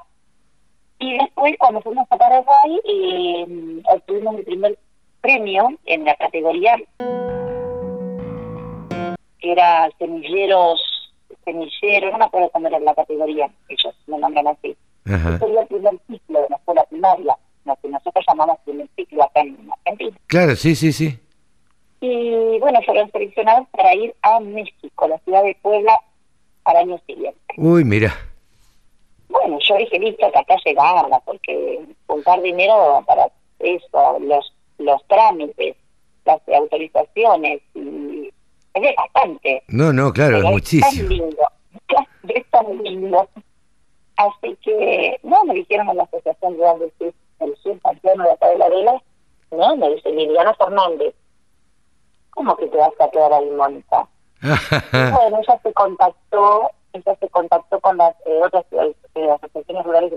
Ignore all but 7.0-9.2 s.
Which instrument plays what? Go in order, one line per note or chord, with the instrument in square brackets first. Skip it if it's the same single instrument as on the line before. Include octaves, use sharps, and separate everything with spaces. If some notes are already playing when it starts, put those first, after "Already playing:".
Already playing: [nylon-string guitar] B3
[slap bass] F#3
F#1
F#1
F2
F#3
F#3
A1
A1
A1
G#2
[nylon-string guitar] F3 [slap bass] F#3